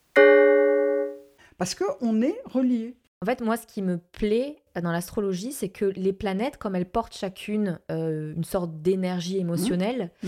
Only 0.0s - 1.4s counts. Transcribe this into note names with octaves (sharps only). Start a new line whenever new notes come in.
D4 G#4 C#5 F#6 A#6 C7